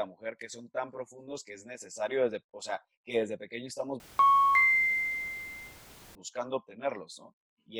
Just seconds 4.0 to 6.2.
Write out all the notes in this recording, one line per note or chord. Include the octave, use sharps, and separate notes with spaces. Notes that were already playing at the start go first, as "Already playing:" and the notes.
C#6
C7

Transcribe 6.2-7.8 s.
buscando obtenerlos, ¿no? Y